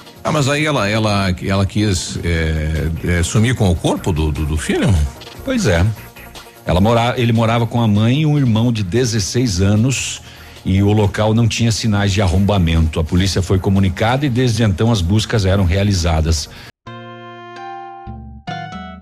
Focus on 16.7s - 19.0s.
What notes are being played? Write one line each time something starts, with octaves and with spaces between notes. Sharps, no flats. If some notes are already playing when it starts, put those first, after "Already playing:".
A#2 F4 C5
G5
C#2 A#2 A3
A2 D#3 F#3 F4 F5 F#5
D#2 F#3 G#3 E5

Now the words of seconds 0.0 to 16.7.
Ah, mas aí ela ela ela quis é, é, sumir com o corpo do, do, do filho? Pois é. Ela mora, ele morava com a mãe e um irmão de 16 anos e o local não tinha sinais de arrombamento. A polícia foi comunicada e desde então as buscas eram realizadas.